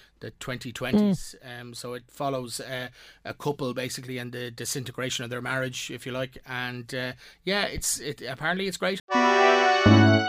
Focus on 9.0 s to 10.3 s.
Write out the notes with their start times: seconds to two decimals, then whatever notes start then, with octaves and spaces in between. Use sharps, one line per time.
9.11 B3 F#4 G4 D5 E5 B5
9.49 F#5 F#6
9.86 G#2 A3 C#4 E4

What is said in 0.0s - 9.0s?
the 2020s. Um, so it follows uh, a couple basically and the disintegration of their marriage, if you like. And uh, yeah, it's it apparently it's great.